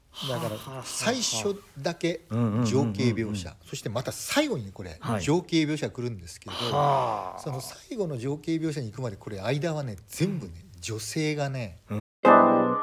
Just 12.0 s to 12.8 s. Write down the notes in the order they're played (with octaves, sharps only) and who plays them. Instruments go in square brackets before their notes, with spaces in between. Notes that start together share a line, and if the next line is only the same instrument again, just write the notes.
[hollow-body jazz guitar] B1 B3 C5 [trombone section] G3 E4 [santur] G#3 D4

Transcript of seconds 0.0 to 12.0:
だから最初だけ情景描写。そしてまた最後にねこれはい。情景描写来るんですけど、はあ。その最後の情景描写に行くまでこれ間はね全部ね女性がねうん。